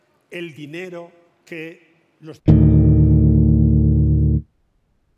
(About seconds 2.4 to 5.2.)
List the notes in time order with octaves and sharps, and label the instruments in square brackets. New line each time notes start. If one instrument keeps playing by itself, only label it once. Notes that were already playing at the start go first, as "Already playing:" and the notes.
[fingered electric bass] D2 A2 D#3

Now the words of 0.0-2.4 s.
el dinero que los